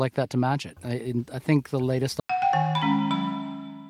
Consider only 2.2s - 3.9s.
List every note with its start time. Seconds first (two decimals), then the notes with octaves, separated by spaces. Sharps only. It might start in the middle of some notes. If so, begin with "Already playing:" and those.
2.29 F#5
2.42 G5
2.53 D#3 G#5
2.75 B5
2.82 G#3 C#4 A#5
3.11 F#3 B5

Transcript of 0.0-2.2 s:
like that to match it. I, I think the latest